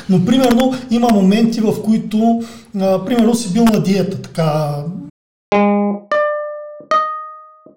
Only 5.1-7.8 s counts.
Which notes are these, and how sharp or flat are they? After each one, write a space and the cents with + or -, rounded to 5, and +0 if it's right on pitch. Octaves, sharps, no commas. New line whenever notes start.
G#3 -30
D5 +25
D#5 -5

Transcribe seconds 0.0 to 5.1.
Но примерно има моменти, в които а, примерно си бил на диета, така,